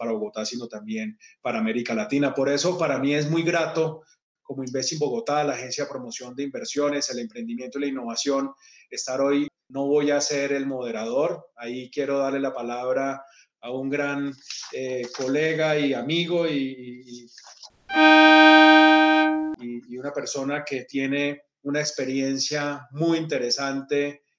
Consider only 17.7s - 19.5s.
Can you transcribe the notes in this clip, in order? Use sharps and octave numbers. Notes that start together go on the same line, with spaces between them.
D#4 G5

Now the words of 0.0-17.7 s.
para Bogotá, sino también para América Latina. Por eso, para mí es muy grato, como Investing Bogotá, la agencia de promoción de inversiones, el emprendimiento y la innovación, estar hoy. No voy a ser el moderador, ahí quiero darle la palabra a un gran eh, colega y amigo y,